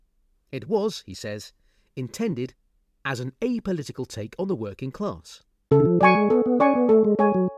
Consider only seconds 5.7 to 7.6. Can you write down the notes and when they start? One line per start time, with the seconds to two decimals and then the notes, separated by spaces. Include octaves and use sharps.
5.71 C#3 A4
5.80 D3
5.85 F3
6.01 F#3 D5 G#5 C#6
6.15 G#3
6.30 B3 A4
6.46 B3
6.60 C#4 D5 G#5 C#6
6.75 B3
6.89 A3 A4
7.05 G#3
7.19 G#3 C#5 G#5
7.34 F#3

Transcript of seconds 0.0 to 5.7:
It was, he says, intended as an apolitical take on the working class,